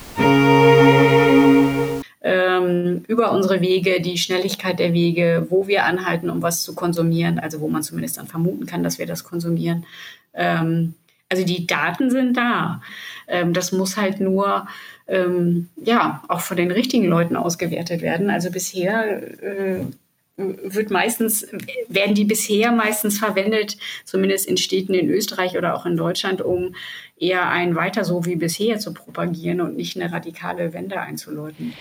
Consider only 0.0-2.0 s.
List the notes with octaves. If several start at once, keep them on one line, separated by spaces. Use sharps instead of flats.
C#3 A#4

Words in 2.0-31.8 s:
ähm, über unsere Wege, die Schnelligkeit der Wege, wo wir anhalten, um was zu konsumieren, also wo man zumindest dann vermuten kann, dass wir das konsumieren. Ähm, also die Daten sind da. Ähm, das muss halt nur ähm, ja auch von den richtigen Leuten ausgewertet werden. Also bisher äh, wird meistens, werden die bisher meistens verwendet, zumindest in Städten in Österreich oder auch in Deutschland, um eher ein weiter so wie bisher zu propagieren und nicht eine radikale Wende einzuläuten.